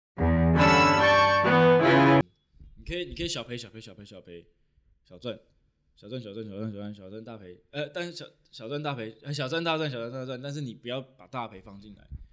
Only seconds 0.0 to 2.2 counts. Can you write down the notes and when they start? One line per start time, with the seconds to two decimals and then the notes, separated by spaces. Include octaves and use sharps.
0.18 E2
0.55 G2 D3 C#4 B5 E6
1.01 D5 A5 C#6 G6
1.42 E3 B3
1.81 C#3 E4 F4 B4